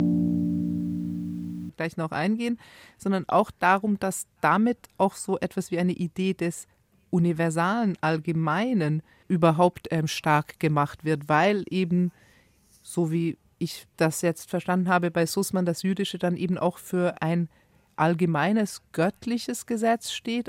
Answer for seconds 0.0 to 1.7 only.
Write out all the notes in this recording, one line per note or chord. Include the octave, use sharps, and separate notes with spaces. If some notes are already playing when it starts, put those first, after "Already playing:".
Already playing: F3 A#3 D4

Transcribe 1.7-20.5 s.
gleich noch eingehen, sondern auch darum, dass damit auch so etwas wie eine Idee des universalen, allgemeinen überhaupt ähm, stark gemacht wird, weil eben, so wie ich das jetzt verstanden habe bei Sussmann, das Jüdische dann eben auch für ein allgemeines göttliches Gesetz steht,